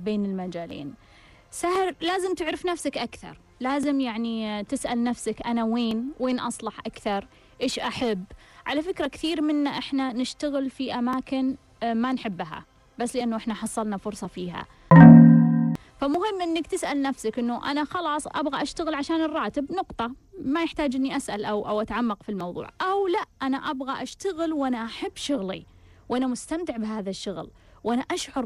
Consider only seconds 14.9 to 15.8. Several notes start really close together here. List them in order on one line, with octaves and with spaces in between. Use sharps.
E3 C#4 A#3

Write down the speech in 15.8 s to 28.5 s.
فمهم إنك تسأل نفسك إنه أنا خلاص أبغى أشتغل عشان الراتب نقطة. ما يحتاج إني أسأل أو أو أتعمق في الموضوع. أو لا أنا أبغى أشتغل وأنا أحب شغلي وأنا مستمتع بهذا الشغل وأنا أشعر